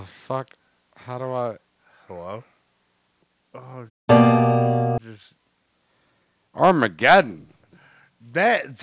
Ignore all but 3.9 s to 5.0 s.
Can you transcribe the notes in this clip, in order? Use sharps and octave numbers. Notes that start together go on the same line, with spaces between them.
B2 A#3 G4 D5